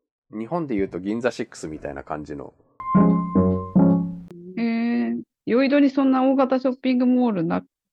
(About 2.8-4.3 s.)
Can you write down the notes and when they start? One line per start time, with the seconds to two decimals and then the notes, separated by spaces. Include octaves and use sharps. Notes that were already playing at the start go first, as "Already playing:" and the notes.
Already playing: C6
2.95 F3 G#3 C#4
3.35 F#2
3.75 F3 G#3 C#4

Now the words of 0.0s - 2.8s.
日本で言うと銀座6みたいな感じの、